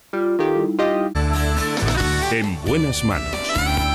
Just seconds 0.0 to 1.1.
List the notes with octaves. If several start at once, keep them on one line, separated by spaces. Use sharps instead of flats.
G3 F4
D#3 F4 G4 A4 F5
G3 D#4 E4
F4 G4 D#5